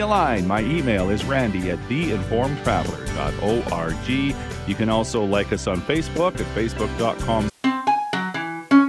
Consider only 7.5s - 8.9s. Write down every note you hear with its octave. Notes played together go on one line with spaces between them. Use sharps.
C4
G#5
F#3
E3
C#4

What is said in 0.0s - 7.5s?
a line. My email is randy at theinformedtraveler.org. You can also like us on Facebook at facebook.com